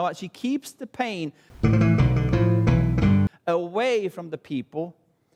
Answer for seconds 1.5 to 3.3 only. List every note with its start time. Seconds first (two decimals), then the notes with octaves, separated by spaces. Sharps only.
1.63 A2 D3
1.73 F3
1.81 E3
1.98 B1 D3
2.16 D3
2.32 A2 F3
2.67 B1 E3
2.98 E3
3.02 G2 D3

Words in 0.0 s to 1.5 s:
What? She keeps the pain